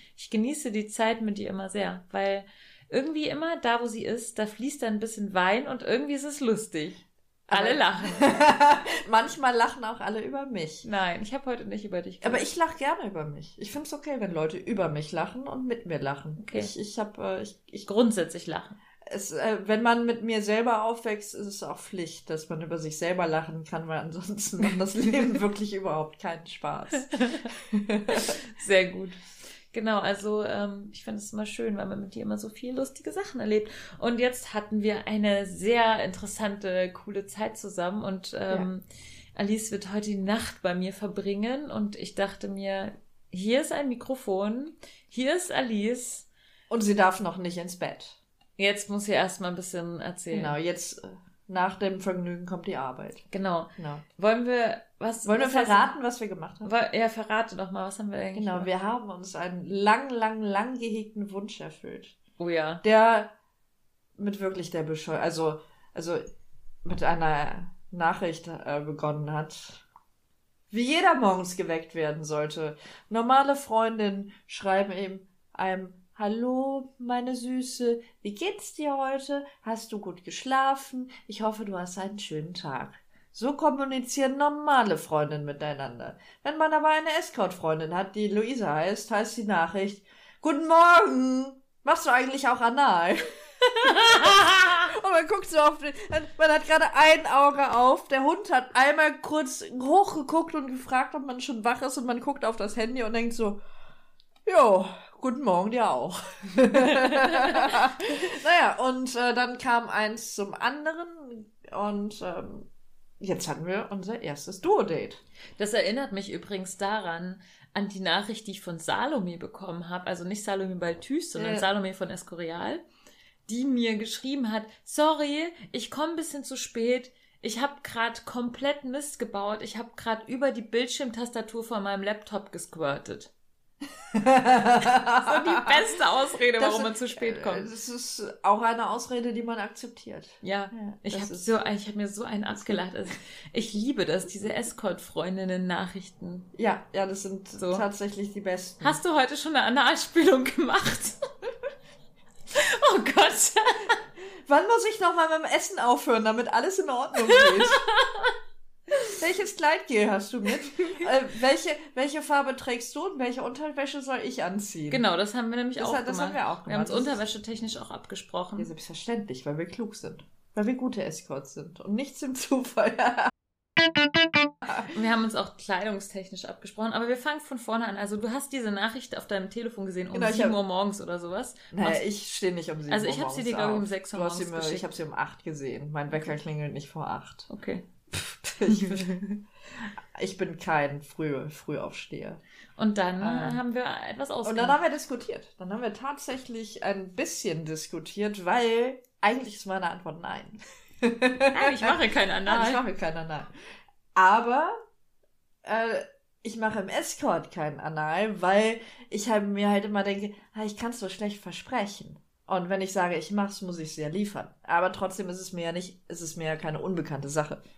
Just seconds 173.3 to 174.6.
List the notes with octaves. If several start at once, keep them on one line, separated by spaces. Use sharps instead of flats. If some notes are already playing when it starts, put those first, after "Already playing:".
E4
D4
E4
D4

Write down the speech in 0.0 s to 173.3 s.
Ich genieße die Zeit mit ihr immer sehr, weil irgendwie immer da, wo sie ist, da fließt dann ein bisschen Wein und irgendwie ist es lustig. Alle Aber- lachen. Manchmal lachen auch alle über mich. Nein, ich habe heute nicht über dich Aber gelacht. ich lache gerne über mich. Ich finde es okay, wenn Leute über mich lachen und mit mir lachen. Okay. Ich, ich habe, äh, ich, ich, grundsätzlich lachen. es, äh, wenn man mit mir selber aufwächst, ist es auch Pflicht, dass man über sich selber lachen kann, weil ansonsten macht das Leben wirklich überhaupt keinen Spaß. Sehr gut. Genau, also ähm, ich finde es immer schön, weil man mit dir immer so viel lustige Sachen erlebt. Und jetzt hatten wir eine sehr interessante, coole Zeit zusammen und ähm, Alice wird heute die Nacht bei mir verbringen und ich dachte mir, hier ist ein Mikrofon, hier ist Alice. Und sie darf noch nicht ins Bett. Jetzt muss sie erstmal ein bisschen erzählen. Genau, jetzt äh, nach dem Vergnügen kommt die Arbeit. Genau. Genau. Wollen wir was Wollen wir verraten, was wir gemacht haben? Ja, verrate doch mal, was haben wir eigentlich Genau, gemacht? wir haben uns einen lang, lang, lang gehegten Wunsch erfüllt. Oh ja. der mit wirklich der Bescheu also also mit einer Nachricht äh, begonnen hat, wie jeder morgens geweckt werden sollte. Normale Freundinnen schreiben ihm einem Hallo, meine Süße, wie geht's dir heute? Hast du gut geschlafen? Ich hoffe, du hast einen schönen Tag. So kommunizieren normale Freundinnen miteinander. Wenn man aber eine Escort-Freundin hat, die Luisa heißt, heißt die Nachricht, Guten Morgen! Machst du eigentlich auch anal? Und man guckt so auf den, man hat gerade ein Auge auf, der Hund hat einmal kurz hochgeguckt und gefragt, ob man schon wach ist und man guckt auf das Handy und denkt so, jo, guten Morgen dir auch. naja, und äh, dann kam eins zum anderen und ähm, jetzt hatten wir unser erstes Duo-Date. Das erinnert mich übrigens daran, an die Nachricht, die ich von Salome bekommen habe. Also nicht Salome Balthus, sondern Ja. Salome von Escorial, die mir geschrieben hat, sorry, ich komme ein bisschen zu spät. Ich habe gerade komplett Mist gebaut. Ich habe gerade über die Bildschirmtastatur von meinem Laptop gesquirtet. Das ist die beste Ausrede, warum man zu spät Äh, kommt. Das ist auch eine Ausrede, die man akzeptiert. Ja, Ja, ich das habe so, ich habe mir so einen abgelacht. Also, ich liebe das, diese Escort-Freundinnen-Nachrichten. Ja, ja, das sind So. tatsächlich die besten. Hast du heute schon eine Analspülung gemacht? oh Gott. Wann muss ich noch mal dem Essen aufhören, damit alles in Ordnung geht? welches Kleidgel hast du mit? äh, welche, welche Farbe trägst du und welche Unterwäsche soll ich anziehen? Genau, das haben wir nämlich Das auch hat- das gemacht. haben wir auch Wir haben uns gemacht. Das ist- unterwäschetechnisch auch abgesprochen. Ja, selbstverständlich, weil wir klug sind. Weil wir gute Escorts sind und nichts im Zufall.